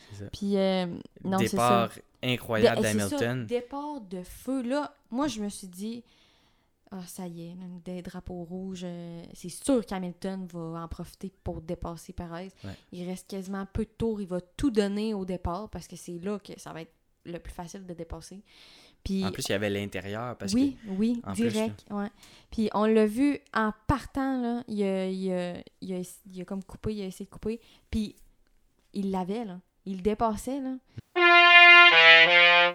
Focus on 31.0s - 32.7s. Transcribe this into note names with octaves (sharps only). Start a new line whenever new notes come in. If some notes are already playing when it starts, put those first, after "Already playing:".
F4
E3
F3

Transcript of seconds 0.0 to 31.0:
Ça. Puis, euh, non, ça. Départ incroyable Dé- c'est ça, d'Hamilton. départ de feu. Là, moi, je me suis dit, ah, ça y est, des drapeaux rouges. euh, c'est sûr qu'Hamilton va en profiter pour dépasser Perez. Ouais. Il reste quasiment peu de tours. Il va tout donner au départ parce que c'est là que ça va être le plus facile de dépasser. Puis, En plus, il y avait l'intérieur parce oui, oui, en plus, direct. ouais. Puis on l'a vu en partant, là, il a, il, a, il, a, il a comme coupé, il a essayé de couper. Puis il l'avait, là. Il le dépassait, là.